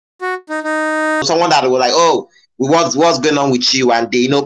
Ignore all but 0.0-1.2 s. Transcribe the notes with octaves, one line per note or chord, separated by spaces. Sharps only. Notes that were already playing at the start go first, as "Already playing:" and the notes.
F#4
D#4
D#4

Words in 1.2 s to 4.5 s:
someone that was like oh what's what's going on with you and they you know